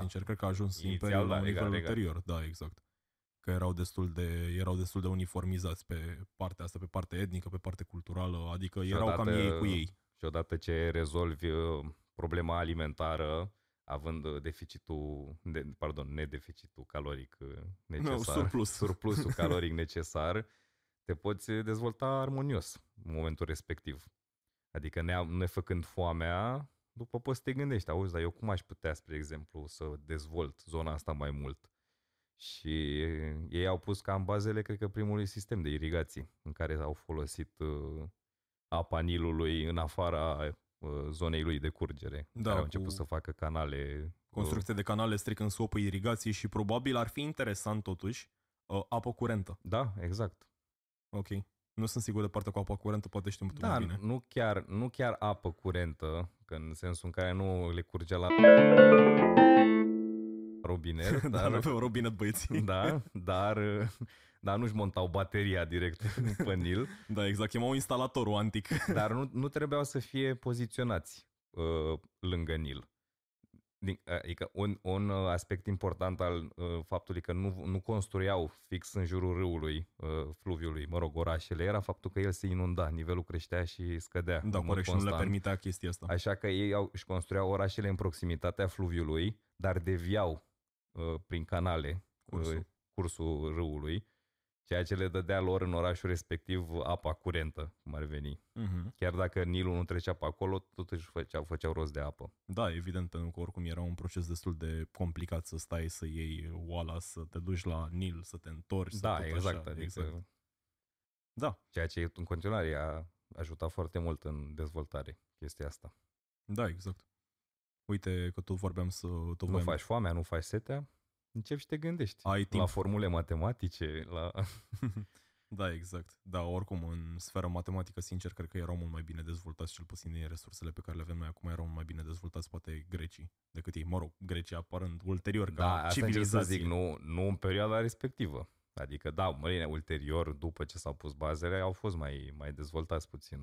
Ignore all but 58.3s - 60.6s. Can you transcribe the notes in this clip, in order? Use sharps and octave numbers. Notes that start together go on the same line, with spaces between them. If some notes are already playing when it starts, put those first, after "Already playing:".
Already playing: E4
A3
D5
C5
D3
B4
A3 C5
A4
D3
G#4
F2 F4
C4 E4
A3